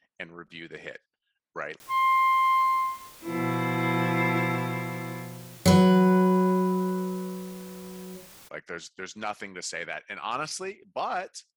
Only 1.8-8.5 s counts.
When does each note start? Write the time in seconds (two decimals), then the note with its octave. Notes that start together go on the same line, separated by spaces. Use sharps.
1.89 C6
3.25 B2 F3 E4
5.66 F#3 B4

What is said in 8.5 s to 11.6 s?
Like there's there's nothing to say that. And honestly but